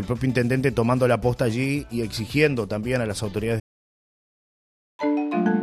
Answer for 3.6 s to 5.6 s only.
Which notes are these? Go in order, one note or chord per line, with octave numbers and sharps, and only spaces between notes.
D4 A4 D5 A5 B5
F#5
F#3 G#3 A3 F4 F5 C6
G#3 A#3 A4 A5